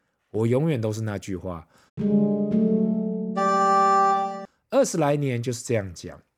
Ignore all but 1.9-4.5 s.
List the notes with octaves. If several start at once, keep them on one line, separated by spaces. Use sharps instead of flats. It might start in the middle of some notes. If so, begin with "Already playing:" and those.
D3 G3 G#3
F#3 A3
G4 D5